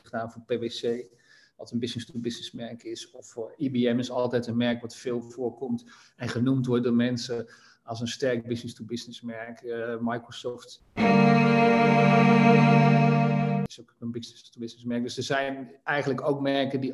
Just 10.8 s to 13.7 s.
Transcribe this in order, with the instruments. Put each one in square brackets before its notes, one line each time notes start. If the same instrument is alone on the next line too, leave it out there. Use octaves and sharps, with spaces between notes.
[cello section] D3 G3 A#3